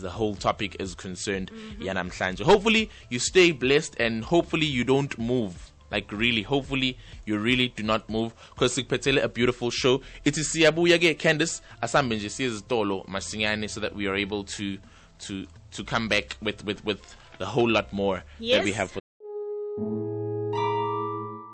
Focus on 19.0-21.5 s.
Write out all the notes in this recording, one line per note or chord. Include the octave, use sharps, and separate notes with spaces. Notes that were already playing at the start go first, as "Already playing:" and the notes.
G#4
A2
A#5 B5 D6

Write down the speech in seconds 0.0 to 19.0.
the whole topic is concerned mm-hmm. yanamhlanje hopefully you stay blessed and hopefully you don't move. Like really hopefully you really do not move. Because sikuphathele a beautiful show. It is siyabuya ke Candice asambe nje siye ezitolo masinyane so that we are able to to to come back with with with a whole lot more that we have for